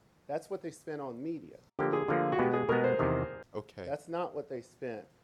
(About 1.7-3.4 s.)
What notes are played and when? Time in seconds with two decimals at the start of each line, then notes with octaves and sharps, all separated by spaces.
1.79 D3 F3 A#3 G4
1.93 G#4
2.08 D3 F3 A#3 F4
2.32 F#4
2.39 B2 G#3 B3 G4
2.53 G#4
2.69 B2 G#3 B3 A#4
2.84 C5
2.99 E2 C3 D#3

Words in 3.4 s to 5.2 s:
Okay. That's not what they spent